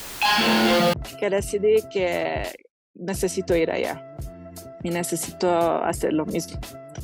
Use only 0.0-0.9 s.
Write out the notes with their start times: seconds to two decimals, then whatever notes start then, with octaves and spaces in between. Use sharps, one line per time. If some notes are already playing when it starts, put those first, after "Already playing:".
0.23 G#5 C6
0.38 A3 F4
0.65 F4 C5
0.80 F3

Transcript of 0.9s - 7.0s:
que decidí que necesito ir allá y necesito hacer lo mismo